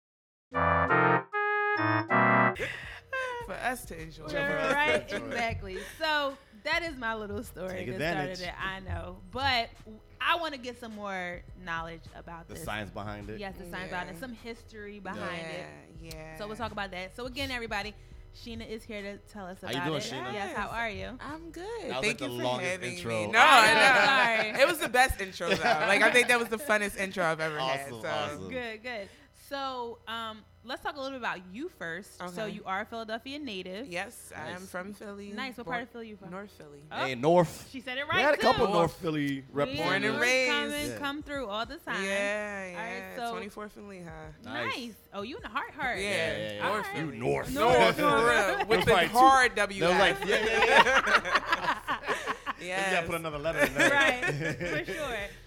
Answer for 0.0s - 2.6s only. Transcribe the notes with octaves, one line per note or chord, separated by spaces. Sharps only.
F2 E3 D5
C3 F3 D#4 F4 A4 A#4
G#4
A2 D#4 A6
B2 G3 A#3 C4 E5